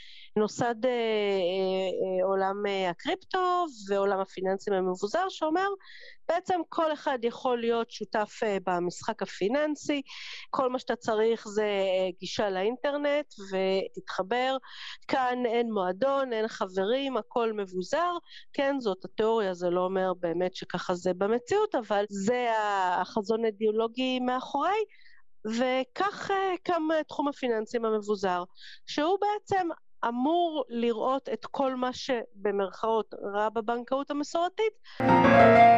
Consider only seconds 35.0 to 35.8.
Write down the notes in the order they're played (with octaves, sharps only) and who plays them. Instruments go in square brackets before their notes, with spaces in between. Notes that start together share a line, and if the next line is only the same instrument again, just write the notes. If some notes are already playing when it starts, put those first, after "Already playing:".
Already playing: [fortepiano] A#2 C4
[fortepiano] F3 [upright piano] A#5
[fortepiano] A#2 [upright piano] C#5
[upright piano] F5
[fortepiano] A#3 [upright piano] E5
[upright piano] F5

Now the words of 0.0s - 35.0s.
נוסד אה, אה, אה, עולם אה, הקריפטו ועולם הפיננסים המבוזר שאומר בעצם כל אחד יכול להיות שותף אה, במשחק הפיננסי, כל מה שאתה צריך זה אה, גישה לאינטרנט ותתחבר, כאן אין מועדון, אין חברים, הכל מבוזר, כן זאת התיאוריה, זה לא אומר באמת שככה זה במציאות, אבל זה החזון האידיאולוגי מאחורי. וכך אה, קם אה, תחום הפיננסים המבוזר, שהוא בעצם אמור לראות את כל מה שבמרכאות רע בבנקאות המסורתית